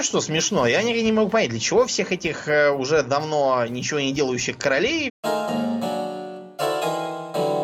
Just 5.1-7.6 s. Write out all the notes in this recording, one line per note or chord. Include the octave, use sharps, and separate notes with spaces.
A3 D#4 F4 G#4 A#4
D#2 G#2 A#5
C#3 F#3 D4
E4 F#4 A4 C5 D5 F5
D#3 E3 A#4 G#5 C6 D#6
D3 E3 F#3 G3